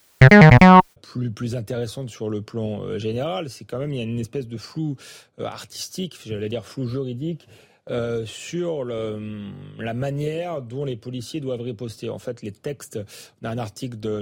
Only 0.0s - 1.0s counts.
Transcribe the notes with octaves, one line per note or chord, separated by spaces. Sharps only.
C3
G#3
D#3
B2
F#3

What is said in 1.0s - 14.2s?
plus, plus intéressante sur le plan général, c'est quand même il y a une espèce de flou artistique, j'allais dire flou juridique euh, sur le, la manière dont les policiers doivent riposter. En fait, les textes d'un article de